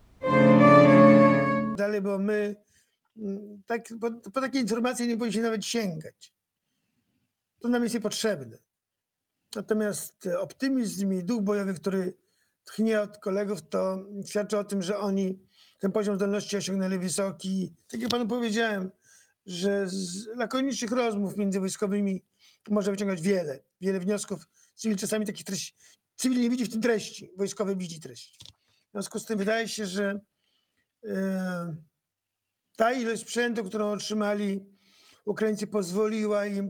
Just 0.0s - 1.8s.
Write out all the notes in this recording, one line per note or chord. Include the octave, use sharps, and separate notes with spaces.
C#3 F3 A3 D4 C5
D5
C#5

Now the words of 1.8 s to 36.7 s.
dalej, bo my mm, tak, po, po takie informacje nie powinniśmy nawet sięgać. To nam jest niepotrzebne. Natomiast e, optymizm i duch bojowy, który tchnie od kolegów, to świadczy o tym, że oni ten poziom zdolności osiągnęli wysoki. Tak jak panu powiedziałem, że z lakonicznych rozmów między wojskowymi można wyciągać wiele, wiele wniosków. Cywil czasami takich treści, cywil nie widzi w tym treści, wojskowy widzi treść. W związku z tym wydaje się, że e, ta ilość sprzętu, którą otrzymali Ukraińcy pozwoliła im